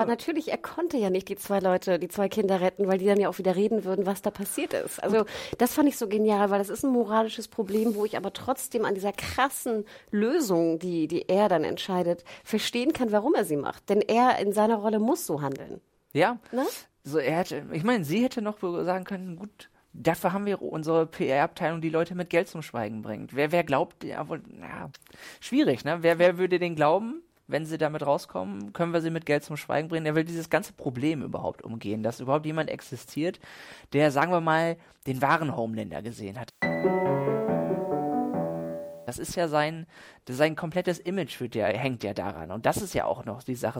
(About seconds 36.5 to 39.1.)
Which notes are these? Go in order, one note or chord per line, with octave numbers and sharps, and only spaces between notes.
E2 B6
F#3
C#3
A3
E2
F#3
D3
B3
E2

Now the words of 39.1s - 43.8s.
Das ist ja sein, sein komplettes Image wird ja, hängt ja daran. Und das ist ja auch noch die Sache.